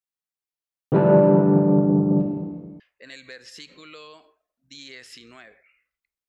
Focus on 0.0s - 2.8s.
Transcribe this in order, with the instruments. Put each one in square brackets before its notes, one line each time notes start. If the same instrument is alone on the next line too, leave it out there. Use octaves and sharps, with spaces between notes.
[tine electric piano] D3 E3 F3 G3 A3 D4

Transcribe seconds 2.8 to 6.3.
en el versículo 19.